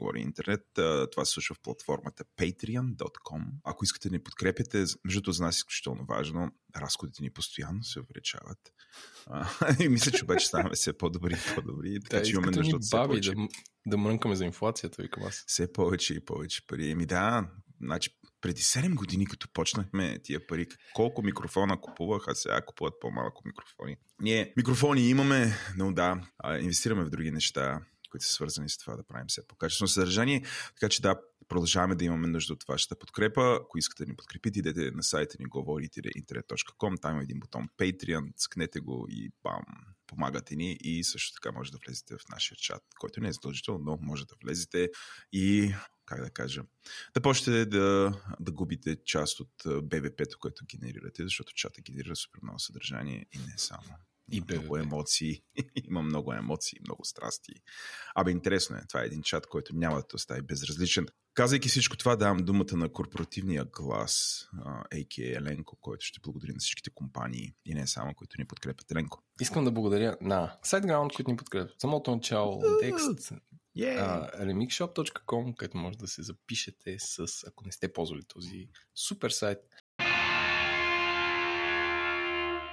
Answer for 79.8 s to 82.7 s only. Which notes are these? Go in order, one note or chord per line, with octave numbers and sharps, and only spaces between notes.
F4 D#5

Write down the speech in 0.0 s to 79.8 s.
Говори Интернет. Това се случва в платформата patreon.com. Ако искате да ни подкрепяте, между за нас е изключително важно. Разходите ни постоянно се увеличават. и мисля, че обаче ставаме все по-добри и по-добри. Така да, че имаме нужда от все повече. Да, да мрънкаме за инфлацията, викам аз. Все повече и повече пари. Еми да, значи преди 7 години, като почнахме тия пари, колко микрофона купувах, а сега купуват по-малко микрофони. Ние микрофони имаме, но да, инвестираме в други неща, които са свързани с това да правим все по-качествено съдържание. Така че да, продължаваме да имаме нужда от вашата подкрепа. Ако искате да ни подкрепите, идете на сайта ни говорите.internet.com, там има един бутон Patreon, скнете го и бам, помагате ни и също така може да влезете в нашия чат, който не е задължително, но може да влезете и как да кажа, да почнете да, да губите част от БВП-то, което генерирате, защото чата генерира супер много съдържание и не само. И има много емоции, има много емоции, много страсти. Абе, интересно е. Това е един чат, който няма да те остави безразличен. Казайки всичко това, давам думата на корпоративния глас, а.к.а. Еленко, който ще благодари на всичките компании и не само, които ни подкрепят. Еленко. Искам да благодаря на SiteGround, които ни подкрепят. Самото начало, текст, Yeah. Uh, remixshop.com, където може да се запишете с, ако не сте ползвали този супер сайт,